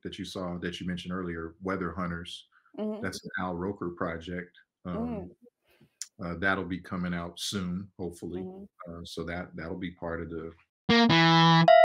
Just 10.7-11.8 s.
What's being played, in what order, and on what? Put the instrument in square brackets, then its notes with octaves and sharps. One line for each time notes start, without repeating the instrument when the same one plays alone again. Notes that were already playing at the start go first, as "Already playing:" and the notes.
[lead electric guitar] A#3
E3
[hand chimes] E5 F5